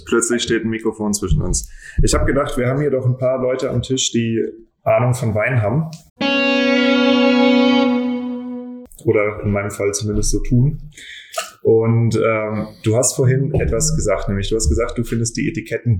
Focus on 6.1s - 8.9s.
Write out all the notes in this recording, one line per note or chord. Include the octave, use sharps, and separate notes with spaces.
B3 C#4